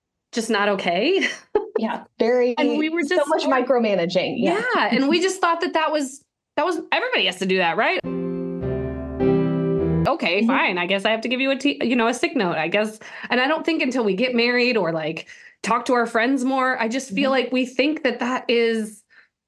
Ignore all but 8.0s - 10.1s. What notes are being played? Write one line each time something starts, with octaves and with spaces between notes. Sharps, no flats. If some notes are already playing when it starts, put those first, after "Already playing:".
F3 C4 G4 C5
D2 C3 G3
E3 G3 C4 G4
E2 E3 A#3